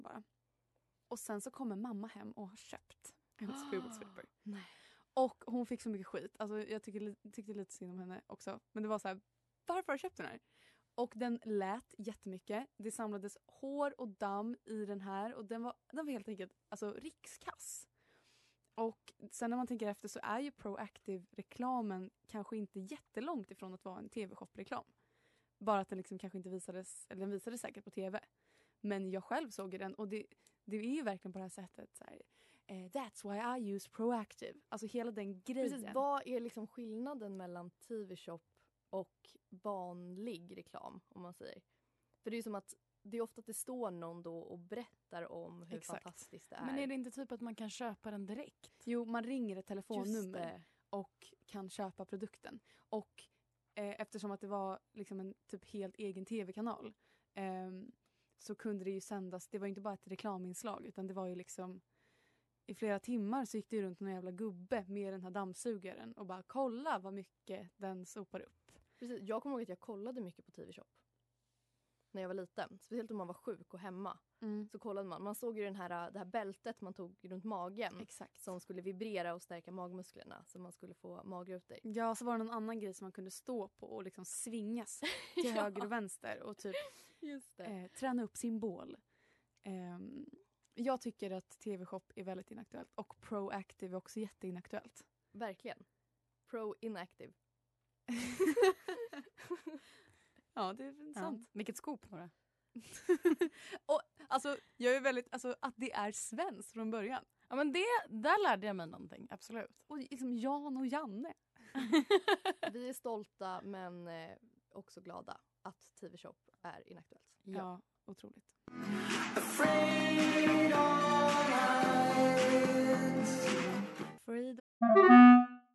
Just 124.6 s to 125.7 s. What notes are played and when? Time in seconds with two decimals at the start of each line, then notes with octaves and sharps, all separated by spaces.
124.82 A#3
124.89 A3
124.95 G4
125.02 F#4
125.09 B3